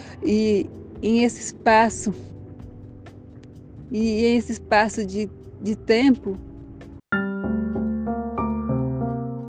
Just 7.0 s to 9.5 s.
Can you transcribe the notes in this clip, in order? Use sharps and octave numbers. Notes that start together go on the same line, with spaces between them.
G3 F6 A6
D2
D2
A#3
D2 A#5 D6
C3
A#3